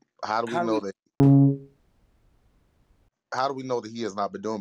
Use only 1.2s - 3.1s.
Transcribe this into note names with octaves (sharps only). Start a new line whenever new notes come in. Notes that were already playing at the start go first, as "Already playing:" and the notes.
Already playing: C#3